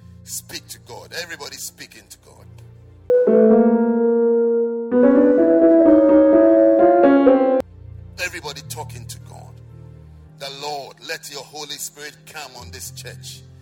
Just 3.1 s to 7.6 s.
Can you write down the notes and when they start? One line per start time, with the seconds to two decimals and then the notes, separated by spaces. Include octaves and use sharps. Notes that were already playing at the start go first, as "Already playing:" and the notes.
Already playing: B4
3.27 A3
3.50 A#3
3.97 A#4
4.91 B3 B4
5.03 C#4
5.15 D4
5.38 E4
5.61 E4
5.79 D5
5.85 D#4 C#5
6.09 D#4
6.33 E4
6.79 F4
7.03 C#4
7.26 C4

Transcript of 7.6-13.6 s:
Everybody talking to God. The Lord, let your Holy Spirit come on this church